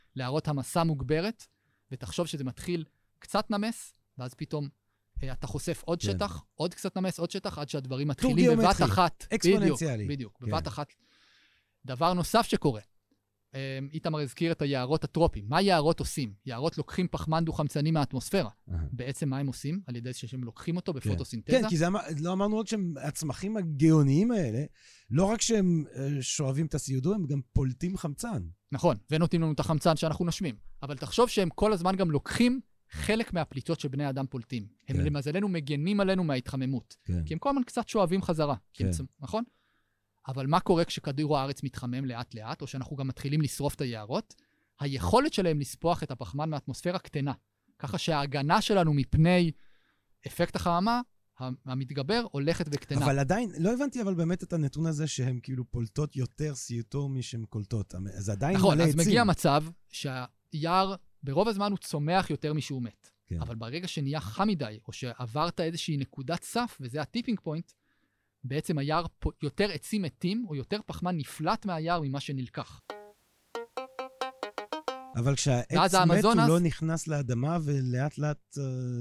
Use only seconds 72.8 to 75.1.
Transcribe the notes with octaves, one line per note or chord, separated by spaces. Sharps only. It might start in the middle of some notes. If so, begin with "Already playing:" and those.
G#3
A#3
C4
C4
C4
G#3
G#3
D#4
C4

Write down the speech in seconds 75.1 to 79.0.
אבל כשהעץ מת, הוא לא נכנס לאדמה ולאט לאט אה,